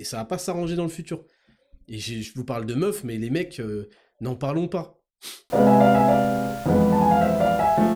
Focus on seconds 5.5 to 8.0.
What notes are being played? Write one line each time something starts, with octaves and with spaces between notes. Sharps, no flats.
C3 G#3 B3 D5 F5
E5 G#5
D5 F5
E5 G#5
D5 F5
F2 E3 G#3 B3
A5
G#5
F5
C5 E5
D5 F5
E5 G#5
F3 A3